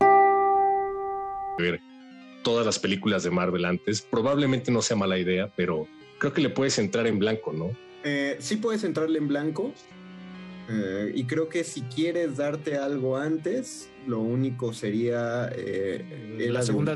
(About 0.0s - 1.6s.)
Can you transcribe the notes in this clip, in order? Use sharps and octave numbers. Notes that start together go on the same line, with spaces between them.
G4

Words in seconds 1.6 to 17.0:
ver todas las películas de Marvel antes. Probablemente no sea mala idea, pero creo que le puedes entrar en blanco, ¿no? Eh, sí puedes entrarle en blanco. Eh, y creo que si quieres darte algo antes, lo único sería eh, La segunda